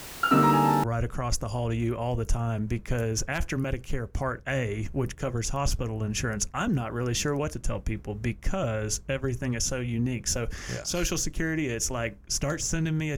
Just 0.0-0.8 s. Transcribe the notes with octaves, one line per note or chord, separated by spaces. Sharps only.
F6
D3 G3 A#3 D#4 E6
A#5
G#5
A5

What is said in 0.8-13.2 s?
right across the hall to you all the time because after Medicare Part A, which covers hospital insurance, I'm not really sure what to tell people because everything is so unique. So. Social Security, it's like start sending me a